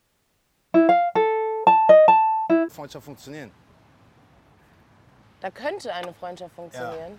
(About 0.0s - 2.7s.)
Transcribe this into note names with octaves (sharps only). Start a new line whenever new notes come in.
E4
F5
A4
A5
D#5
A5
E4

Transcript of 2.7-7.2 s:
Freundschaft funktionieren? Da könnte eine Freundschaft funktionieren.